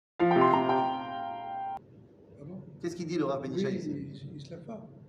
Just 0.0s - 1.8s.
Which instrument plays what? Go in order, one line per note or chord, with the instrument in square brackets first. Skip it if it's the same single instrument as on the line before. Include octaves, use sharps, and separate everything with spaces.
[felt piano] F3 [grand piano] F5
[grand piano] G5
[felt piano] C3
[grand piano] C6
[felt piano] C3 [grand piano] A#5
[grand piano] G5